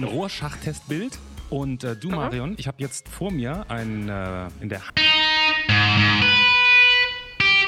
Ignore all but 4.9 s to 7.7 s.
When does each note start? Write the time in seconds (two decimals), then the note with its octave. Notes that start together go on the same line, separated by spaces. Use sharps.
4.97 D#4
5.69 G#2
5.97 G#2
6.22 B4
7.41 G4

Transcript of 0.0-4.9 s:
Rohrschachtestbild und äh, du, Marion, ich habe jetzt vor mir ein, äh, in der